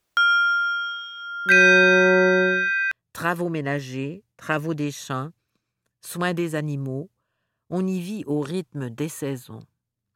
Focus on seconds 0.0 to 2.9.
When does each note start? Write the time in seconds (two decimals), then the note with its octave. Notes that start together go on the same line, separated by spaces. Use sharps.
0.17 F6
1.49 F#3 G6 B6 D#7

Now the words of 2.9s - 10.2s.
travaux ménagers, travaux des champs, soins des animaux, on y vit au rythme des saisons.